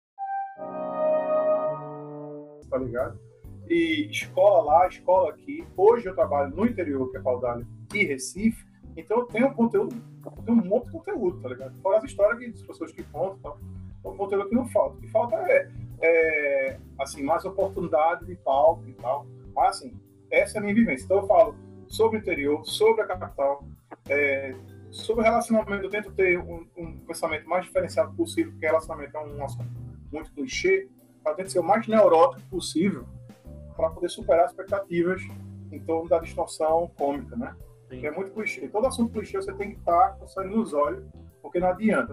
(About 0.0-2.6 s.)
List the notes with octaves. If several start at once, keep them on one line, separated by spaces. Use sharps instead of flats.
G5
B1 C#3 F#3 D#5
D3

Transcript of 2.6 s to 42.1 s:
tá ligado? E escola lá, escola aqui. Hoje eu trabalho no interior, que é Paudalho, e Recife, então eu tenho conteúdo, tenho um monte de conteúdo, tá ligado? Fora as histórias que, das pessoas que contam, tá? então conteúdo que não falta. O que falta é, é, assim, mais oportunidade de palco e tal. Mas, assim, essa é a minha vivência. Então eu falo sobre o interior, sobre a capital, é, sobre relacionamento. Eu tento ter um, um, pensamento mais diferenciado possível, porque relacionamento é um assunto muito clichê. Eu tento ser o mais neurótico possível para poder superar as expectativas em torno da distorção cômica, né? É muito clichê. Todo assunto clichê você tem que estar com sangue nos olhos, porque não adianta.